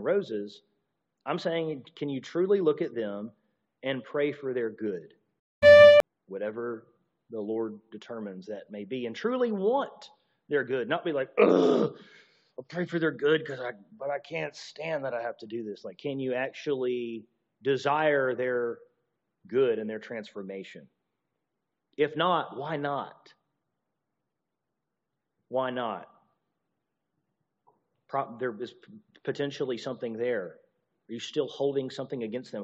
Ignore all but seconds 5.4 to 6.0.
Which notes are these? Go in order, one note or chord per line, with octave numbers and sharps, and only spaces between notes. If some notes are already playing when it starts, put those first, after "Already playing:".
D5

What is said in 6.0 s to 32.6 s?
whatever the Lord determines that may be, and truly want their good, not be like, ugh I'll pray for their good because I, but I can't stand that I have to do this. Like, can you actually desire their good and their transformation? If not, why not? Why not? Pro- there is potentially something there. Are you still holding something against them?